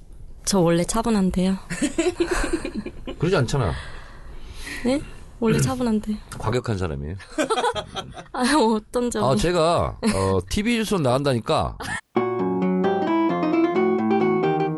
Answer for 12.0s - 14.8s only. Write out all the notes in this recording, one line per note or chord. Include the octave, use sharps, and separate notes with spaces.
A#2 F#4
F#2
F#3
G#2 G4
D#4
G#2 E4
F2 F4
D#4
F3 E4
F4
A2 F#4
A2
G4
E2 F#4
D#3 G4
G4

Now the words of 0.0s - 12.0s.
저 원래 차분한데요. 그러지 않잖아. 네? 원래 차분한데. 과격한 사람이에요. 아, 어떤 점이. 아, 제가, 어, TV 뉴스 나간다니까,